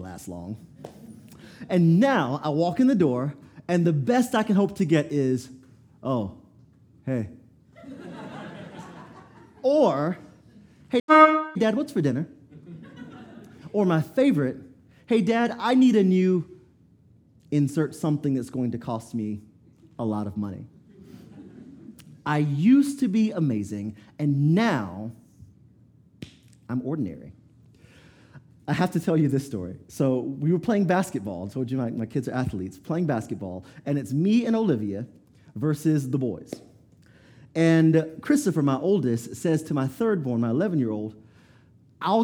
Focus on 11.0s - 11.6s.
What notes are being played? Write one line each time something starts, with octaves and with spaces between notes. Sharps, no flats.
D#4